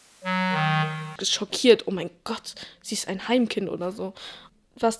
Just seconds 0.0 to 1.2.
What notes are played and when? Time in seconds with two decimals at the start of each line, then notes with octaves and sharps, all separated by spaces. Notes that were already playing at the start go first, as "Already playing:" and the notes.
0.24 F#3
0.53 D#3